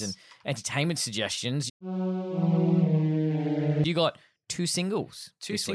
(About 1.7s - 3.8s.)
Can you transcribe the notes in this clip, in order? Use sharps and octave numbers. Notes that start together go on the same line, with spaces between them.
F#3
E3
D#3
D3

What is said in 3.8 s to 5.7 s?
You got two singles. Two this week.